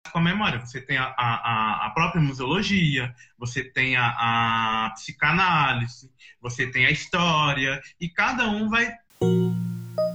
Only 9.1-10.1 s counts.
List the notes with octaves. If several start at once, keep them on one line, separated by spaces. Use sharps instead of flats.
A#2 F3 F#4 A#4
D#5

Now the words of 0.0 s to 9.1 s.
com a memória. Você tem a, a, a própria museologia, você tem a, a psicanálise, você tem a história, e cada um vai